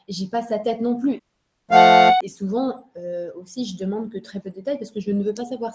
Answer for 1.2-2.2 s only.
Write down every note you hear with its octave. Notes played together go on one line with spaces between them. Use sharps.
F3 A3 F5 F#5